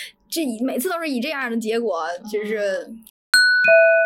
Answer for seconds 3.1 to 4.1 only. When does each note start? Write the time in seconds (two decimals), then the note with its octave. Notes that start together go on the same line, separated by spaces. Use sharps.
3.34 F#6
3.64 E5 D#7